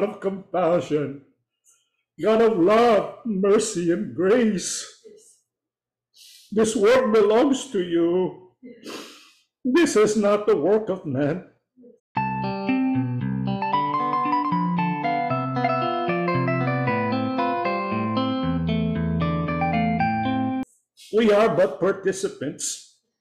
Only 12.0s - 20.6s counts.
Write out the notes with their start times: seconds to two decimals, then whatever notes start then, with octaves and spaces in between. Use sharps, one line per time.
12.17 C2 A5
12.44 G3
12.69 C4
12.95 B2
13.21 C2
13.47 G3
13.62 A5
13.73 D3 B5
13.94 C6
14.00 B3
14.13 C6
14.25 D4
14.32 B5
14.45 C6
14.52 F3 B5
14.78 D3 A5
15.04 B3 F5
15.30 C3 E5
15.56 B3
15.64 F5
15.69 E5
15.82 F4
16.08 F3 D5
16.28 C5
16.34 C3
16.48 E5
16.61 B3
16.67 D5
16.87 A2 B4
17.12 C4
17.38 F4 B4
17.65 G3 C5
17.91 A2
18.17 C4
18.43 E2
18.69 A3
18.96 E2
19.21 D3 D5
19.48 E2 D5
19.61 G5
19.73 A3 F5
20.00 A2 G5
20.25 C4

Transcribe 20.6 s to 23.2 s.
We are but participants.